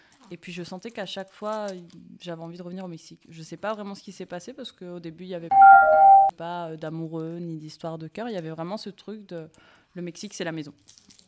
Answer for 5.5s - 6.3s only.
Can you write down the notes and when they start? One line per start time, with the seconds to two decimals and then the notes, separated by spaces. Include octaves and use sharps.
5.51 G5
5.61 F6
5.72 F5
5.82 D#5
5.92 G5